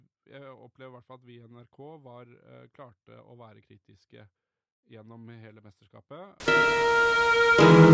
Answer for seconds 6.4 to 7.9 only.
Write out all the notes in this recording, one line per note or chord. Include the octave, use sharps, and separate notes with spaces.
A#4 E5
D#3 E3 G#3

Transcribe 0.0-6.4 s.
jeg opplever i hvert fall at vi i NRK var, eh, klarte å være kritiske gjennom hele mesterskapet.